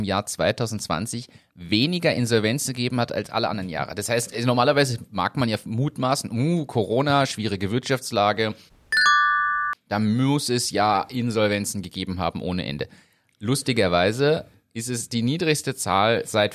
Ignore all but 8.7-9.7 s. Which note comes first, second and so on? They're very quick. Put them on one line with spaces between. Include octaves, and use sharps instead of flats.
A6 F#6 G#6 D6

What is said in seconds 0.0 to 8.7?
Jahr 2020 weniger Insolvenzen gegeben hat als alle anderen Jahre? Das heißt, normalerweise mag man ja mutmaßen, uh, Corona, schwierige Wirtschaftslage,